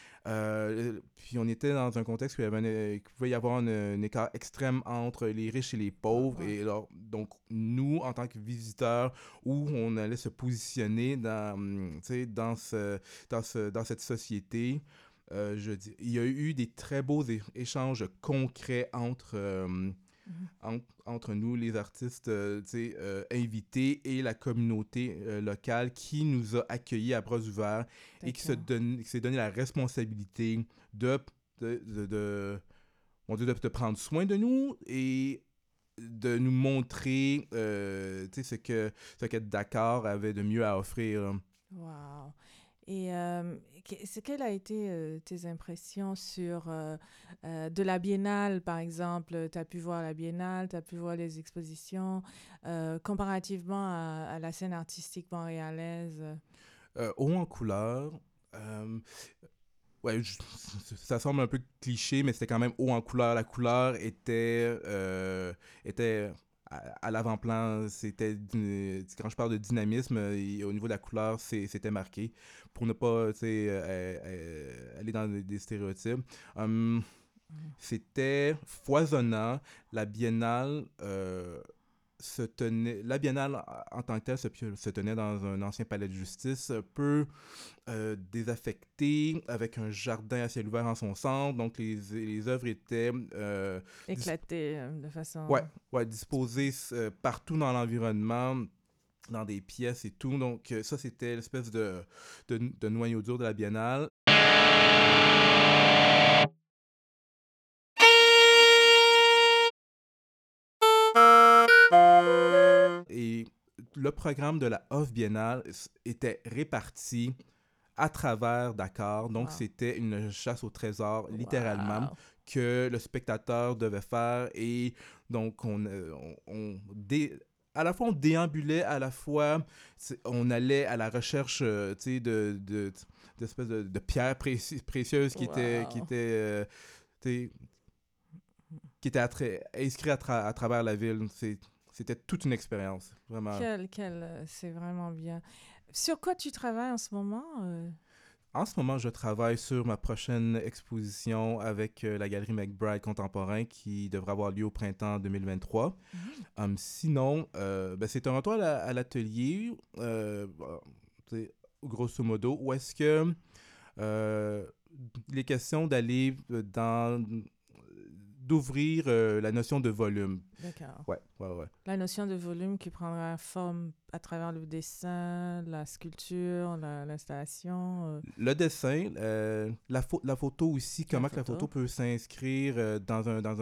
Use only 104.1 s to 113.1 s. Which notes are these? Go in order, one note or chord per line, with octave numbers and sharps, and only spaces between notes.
D3 G#3
A#4 A#5
A4
A#3 E6
A#4 F#6
F3 F5
B4
C#5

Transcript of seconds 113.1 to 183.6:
Et le programme de la Off Biennale était réparti à travers Dakar. Donc, c'était une chasse au trésor, littéralement, que le spectateur devait faire. Et donc, on, euh, on, à la fois, on déambulait, à la fois, on allait à la recherche euh, de, de, d'espèces de, de, pierres précieuses qui étaient, qui étaient, euh, qui étaient inscrites à, à, travers la ville. C'était toute une expérience, vraiment. Quel, quel, c'est vraiment bien. Sur quoi tu travailles en ce moment euh? En ce moment, je travaille sur ma prochaine exposition avec euh, la Galerie McBride Contemporain qui devrait avoir lieu au printemps 2023. Mhm. Hum, sinon, euh, ben, c'est un retour à l'atelier, grosso modo, où est-ce que il est question d'aller dans d'ouvrir euh, la notion de volume. D'accord. Ouais, ouais, ouais. La notion de volume qui prendra forme à travers le dessin, la sculpture, l'installation. Euh. Le dessin, euh, la, la photo aussi, comment la photo, peut s'inscrire dans, un, dans